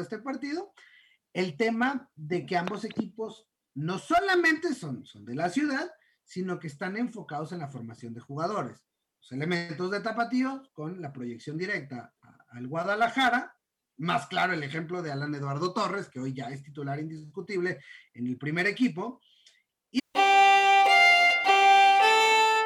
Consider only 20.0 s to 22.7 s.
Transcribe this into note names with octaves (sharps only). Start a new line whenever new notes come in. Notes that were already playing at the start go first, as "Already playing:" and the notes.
G4
F5
G4
A4